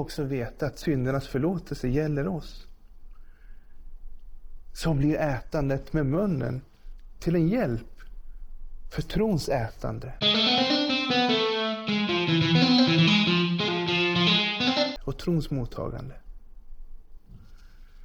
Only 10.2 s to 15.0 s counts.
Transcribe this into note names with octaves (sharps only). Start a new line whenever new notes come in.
G#3
A3
B3
C4
D4
C4
B3
A3
G#3
F3
E3
E3
B3
C4
B3
C4
E3
E3
G#3
F3
G#3
F3
F3
F3
G#3
B3
C4
D4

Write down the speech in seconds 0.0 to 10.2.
också veta att syndernas förlåtelse gäller oss. Så blir ätandet med munnen till en hjälp för trons ätande